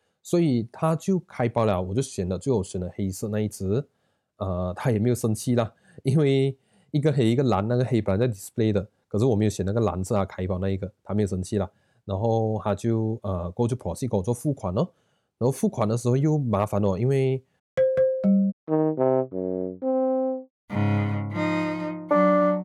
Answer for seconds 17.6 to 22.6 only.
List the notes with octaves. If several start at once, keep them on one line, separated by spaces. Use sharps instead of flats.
C5
C5
G3
D#3
C3
F#2
C4
G#2 C#3
F3 D#4
F#3 D4